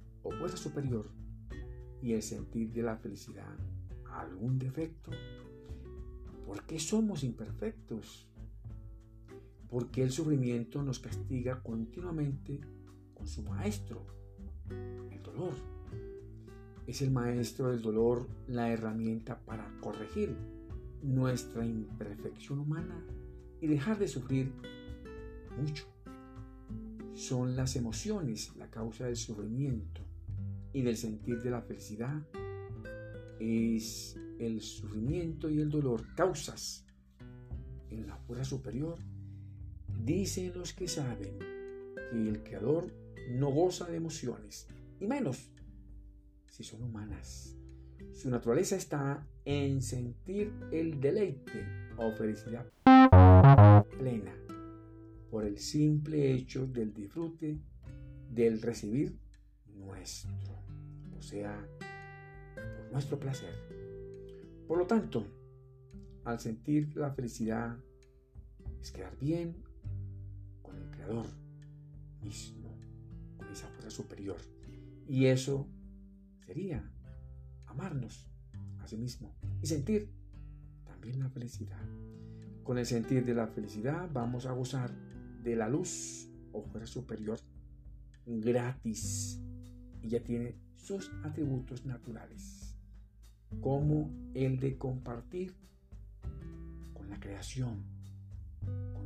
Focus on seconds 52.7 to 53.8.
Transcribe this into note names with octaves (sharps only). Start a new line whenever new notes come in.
C4
F#2
C#3
G#2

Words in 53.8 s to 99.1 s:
plena por el simple hecho del disfrute del recibir nuestro, o sea, por nuestro placer. Por lo tanto, al sentir la felicidad es quedar bien con el Creador mismo, con esa fuerza superior. Y eso sería amarnos a sí mismo y sentir también la felicidad. Con el sentir de la felicidad vamos a gozar de la luz o fuerza superior gratis y ya tiene sus atributos naturales, como el de compartir con la creación, con